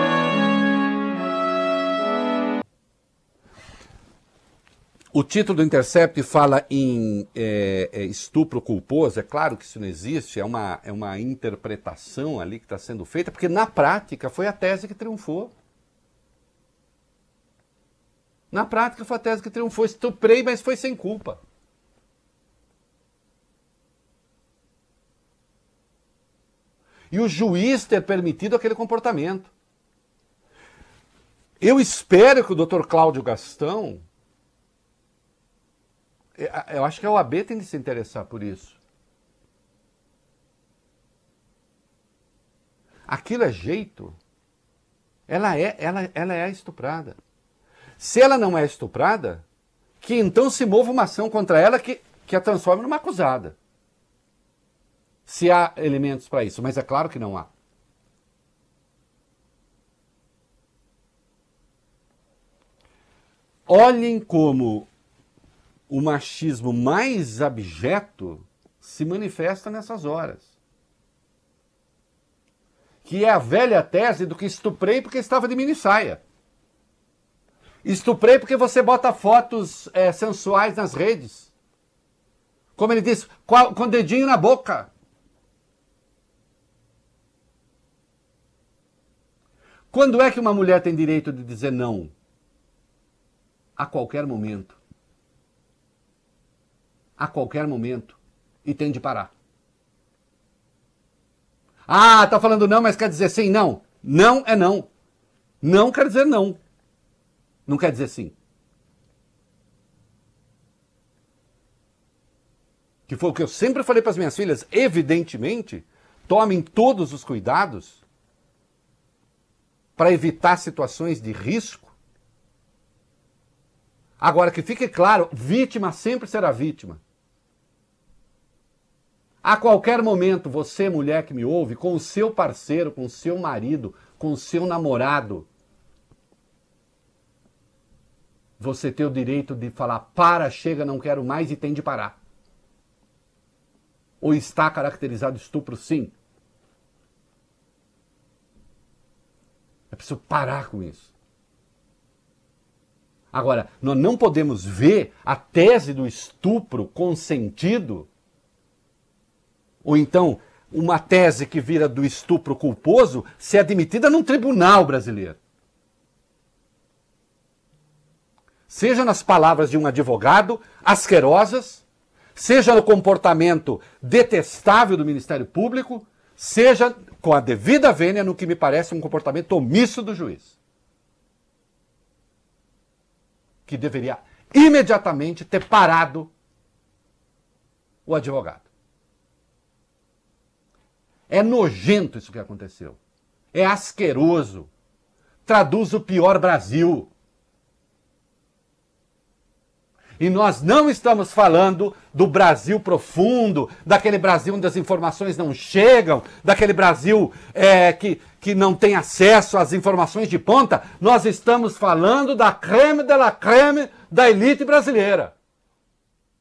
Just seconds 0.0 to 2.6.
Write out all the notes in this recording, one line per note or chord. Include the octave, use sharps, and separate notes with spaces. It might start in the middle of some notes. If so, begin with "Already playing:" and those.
Already playing: E3 B3 D4 C#5
G#3 C#4
F#3 C#4 E5
G#3 B3 D4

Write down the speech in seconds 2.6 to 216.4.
O título do Intercept fala em é, é, estupro culposo. É claro que isso não existe, é uma, é uma interpretação ali que está sendo feita, porque na prática foi a tese que triunfou. Na prática foi a tese que triunfou. Estuprei, mas foi sem culpa. E o juiz ter permitido aquele comportamento. Eu espero que o doutor Cláudio Gastão é, eu acho que a OAB tem de se interessar por isso. Aquilo é jeito. Ela é, ela, ela é estuprada. Se ela não é estuprada, que então se mova uma ação contra ela que, que a transforme numa acusada. Se há elementos para isso, mas é claro que não há. Olhem como o machismo mais abjeto se manifesta nessas horas. Que é a velha tese do que estuprei porque estava de mini saia. Estuprei porque você bota fotos é, sensuais nas redes. Como ele disse, com o dedinho na boca. Quando é que uma mulher tem direito de dizer não? A qualquer momento a qualquer momento e tem de parar. Ah, tá falando não, mas quer dizer sim? Não. Não é não. Não quer dizer não. Não quer dizer sim. Que foi o que eu sempre falei para as minhas filhas, evidentemente, tomem todos os cuidados para evitar situações de risco. Agora que fique claro, vítima sempre será vítima. A qualquer momento, você, mulher que me ouve, com o seu parceiro, com o seu marido, com o seu namorado, você tem o direito de falar: para, chega, não quero mais e tem de parar. Ou está caracterizado estupro, sim. É preciso parar com isso. Agora, nós não podemos ver a tese do estupro consentido ou então uma tese que vira do estupro culposo ser admitida num tribunal brasileiro. Seja nas palavras de um advogado asquerosas, seja no comportamento detestável do Ministério Público, seja com a devida vênia no que me parece um comportamento omisso do juiz. Que deveria imediatamente ter parado o advogado. É nojento isso que aconteceu. É asqueroso. Traduz o pior Brasil. E nós não estamos falando do Brasil profundo, daquele Brasil onde as informações não chegam, daquele Brasil é, que, que não tem acesso às informações de ponta. Nós estamos falando da creme de la creme da elite brasileira.